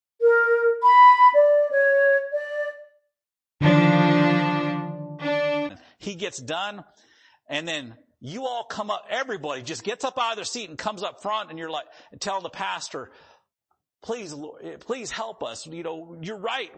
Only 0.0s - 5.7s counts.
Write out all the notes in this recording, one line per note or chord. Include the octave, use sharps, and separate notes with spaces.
A#4
B5
D5
C#5
D5
D3 D#3 F3 D4
D4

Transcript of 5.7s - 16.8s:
And he gets done. And then you all come up, everybody just gets up out of their seat and comes up front and you're like, telling the pastor, please, Lord, please help us. You know, you're right.